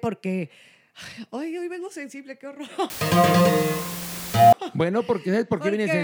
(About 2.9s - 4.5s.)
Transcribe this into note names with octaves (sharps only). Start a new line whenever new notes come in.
D#3
F3
D#3
F3
D#3
A#2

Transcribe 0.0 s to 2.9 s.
Porque... Ay, hoy vengo sensible, qué horror.